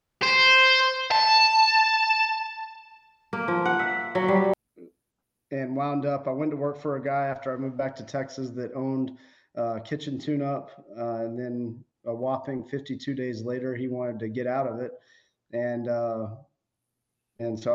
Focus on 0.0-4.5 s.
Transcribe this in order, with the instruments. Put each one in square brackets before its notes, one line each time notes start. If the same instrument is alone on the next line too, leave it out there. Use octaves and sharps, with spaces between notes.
[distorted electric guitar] C5
A5
[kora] A#3
F3
F#5
E5
F#3
G3